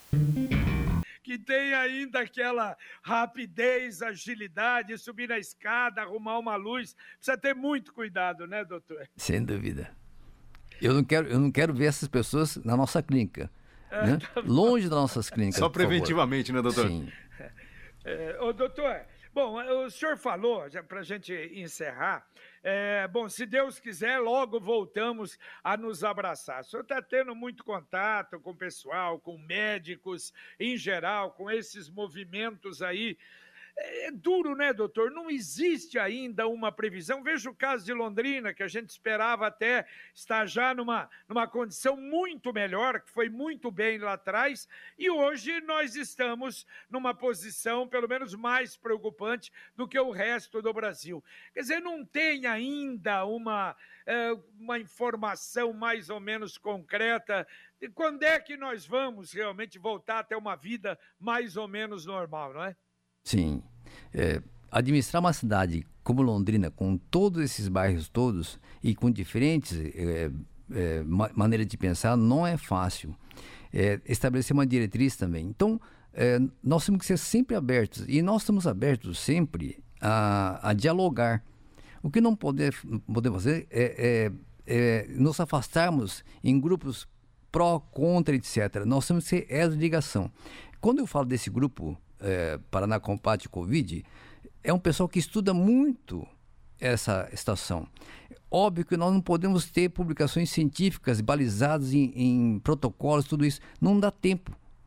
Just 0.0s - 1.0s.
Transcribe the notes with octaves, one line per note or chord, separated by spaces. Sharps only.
D3 D#3
C4
G1 C#2 F#2 C#3
C2 F#2 C3 D#3
E1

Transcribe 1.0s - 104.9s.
que tem ainda aquela rapidez, agilidade, subir na escada, arrumar uma luz. Precisa ter muito cuidado, né, doutor? Sem dúvida. Eu não quero, eu não quero ver essas pessoas na nossa clínica. Né? Longe das nossas clínicas. Só preventivamente, né, doutor? Sim. É, ô, doutor, bom, o senhor falou, para a gente encerrar, é, bom, se Deus quiser, logo voltamos a nos abraçar. O senhor está tendo muito contato com o pessoal, com médicos em geral, com esses movimentos aí é, é duro, né, doutor? Não existe ainda uma previsão. Veja o caso de Londrina, que a gente esperava até estar já numa, numa condição muito melhor, que foi muito bem lá atrás, e hoje nós estamos numa posição, pelo menos, mais preocupante do que o resto do Brasil. Quer dizer, não tem ainda uma, é, uma informação mais ou menos concreta de quando é que nós vamos realmente voltar a ter uma vida mais ou menos normal, não é? Sim. É, administrar uma cidade como Londrina, com todos esses bairros todos e com diferentes é, é, maneiras de pensar, não é fácil. É, estabelecer uma diretriz também. Então, é, nós temos que ser sempre abertos e nós estamos abertos sempre a, a dialogar. O que não poder, podemos fazer é, é, é nos afastarmos em grupos pró, contra, etc. Nós temos que ser essa ligação. Quando eu falo desse grupo é, Paraná Combate Covid, é um pessoal que estuda muito essa estação. Óbvio que nós não podemos ter publicações científicas balizadas em, em protocolos, tudo isso. Não dá tempo.